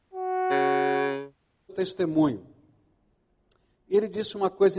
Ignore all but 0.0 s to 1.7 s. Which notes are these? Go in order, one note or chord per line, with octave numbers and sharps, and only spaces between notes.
F#4
C#3